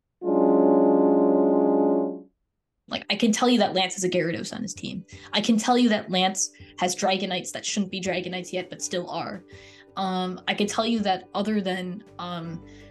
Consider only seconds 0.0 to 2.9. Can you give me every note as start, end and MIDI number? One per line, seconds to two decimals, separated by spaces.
0.24 2.22 54
0.24 2.22 56
0.24 2.22 61
0.24 2.22 62
0.24 2.22 65